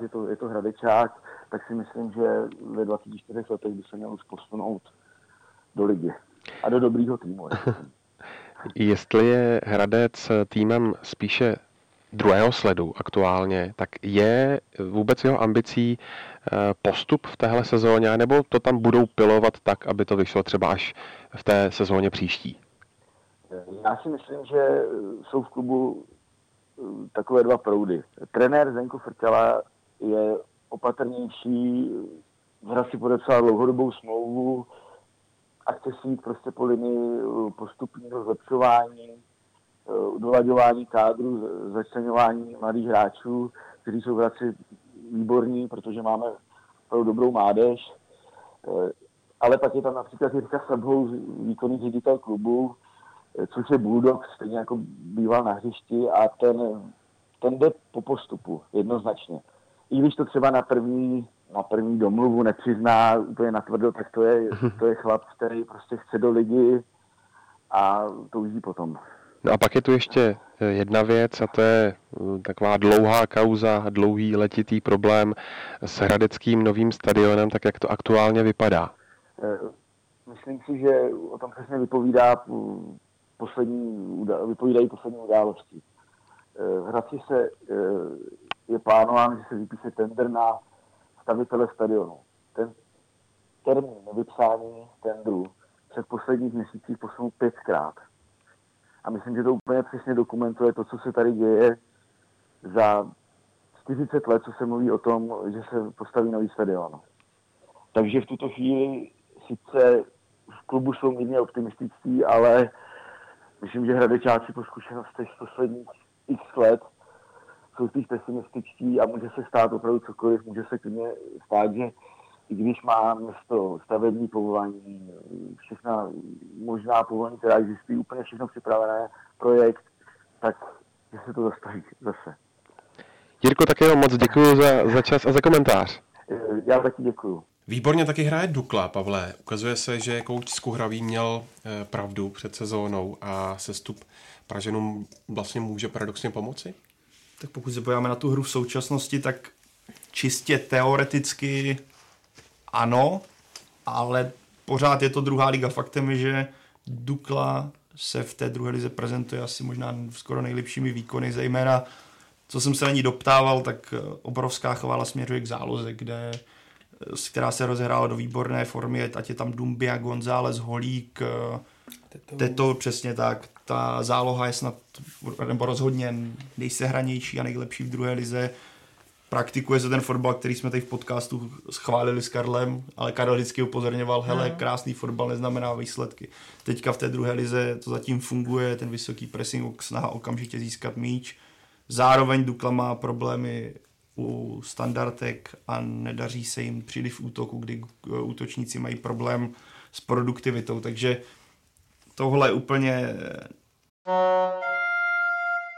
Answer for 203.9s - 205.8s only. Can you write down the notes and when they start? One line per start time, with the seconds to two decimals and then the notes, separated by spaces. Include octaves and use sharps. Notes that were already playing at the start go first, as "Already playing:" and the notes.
204.07 F#3
204.62 F5